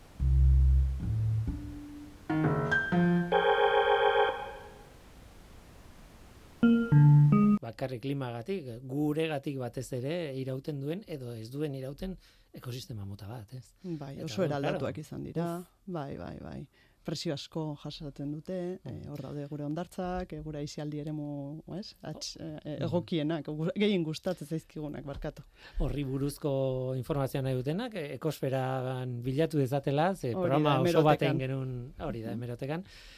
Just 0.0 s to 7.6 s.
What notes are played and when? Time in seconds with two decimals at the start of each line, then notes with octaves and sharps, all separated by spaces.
0.20 C2
1.00 D#2 A2
1.47 D4
2.30 D#3
2.44 F#1
2.72 G6
2.92 F3
3.32 G#4 A#4 C5 C#5 G5 G#5
6.63 A#3
6.92 D3
7.32 G#3